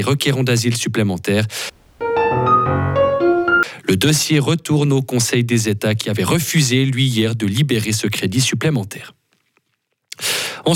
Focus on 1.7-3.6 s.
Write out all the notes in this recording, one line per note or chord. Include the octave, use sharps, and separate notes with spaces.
A#4
A5
E1
D#6
F#1
C#5
F4
F6